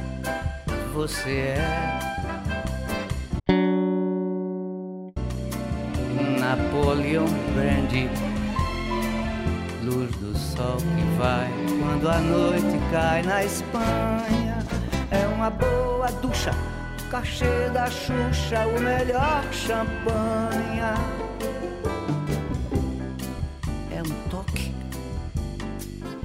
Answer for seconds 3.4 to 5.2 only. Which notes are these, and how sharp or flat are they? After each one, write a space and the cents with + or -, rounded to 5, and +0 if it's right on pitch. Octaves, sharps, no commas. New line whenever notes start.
F#3 +5 D4 -30